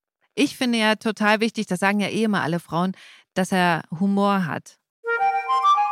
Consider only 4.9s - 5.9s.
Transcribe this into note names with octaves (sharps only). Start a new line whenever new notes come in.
A#4
G5
G5
C6
D6
G#5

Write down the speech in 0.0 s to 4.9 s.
Ich finde ja total wichtig, das sagen ja eh immer alle Frauen, dass er Humor hat.